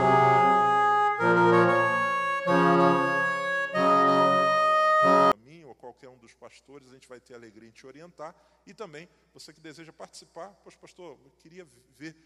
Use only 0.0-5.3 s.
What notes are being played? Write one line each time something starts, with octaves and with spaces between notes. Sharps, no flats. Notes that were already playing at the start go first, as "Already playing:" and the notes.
Already playing: C3 F#3 G#4
A#2 F3 A#4
A#4
C#5
C#5
C#3 F3 C#5
C#5
C#3 F#3 D#5
D#5
C#3 F#3